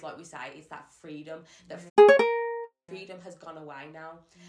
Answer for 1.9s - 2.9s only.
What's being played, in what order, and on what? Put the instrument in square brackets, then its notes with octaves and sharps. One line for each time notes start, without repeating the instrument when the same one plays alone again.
[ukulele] G#4
C#5
A#4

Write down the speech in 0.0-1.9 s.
like we say is that freedom that Yeah.